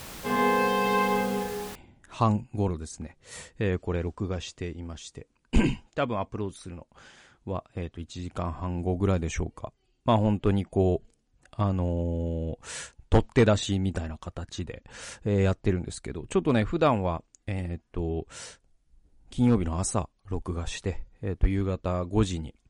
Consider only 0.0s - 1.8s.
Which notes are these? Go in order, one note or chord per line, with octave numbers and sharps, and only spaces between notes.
C2 A#3 B3 G#4 C5